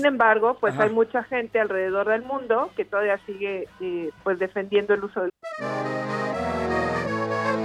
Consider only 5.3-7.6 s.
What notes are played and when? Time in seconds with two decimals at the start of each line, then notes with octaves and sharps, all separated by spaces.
5.44 E5
5.52 D#5
5.60 C3 D#3 G#3 C4 D5
5.84 D#5
6.08 D#5
6.32 E2 B2 F#3 A#3 E5
6.69 D#5
6.95 D5
7.06 A2 E3 A3 C#5
7.30 C#5
7.44 C5